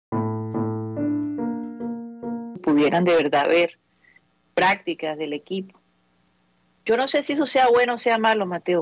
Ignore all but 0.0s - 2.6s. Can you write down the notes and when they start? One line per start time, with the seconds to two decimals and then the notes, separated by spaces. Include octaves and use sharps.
0.12 A2
0.54 A2
0.97 D4
1.38 A#3
1.80 A#3
2.23 A#3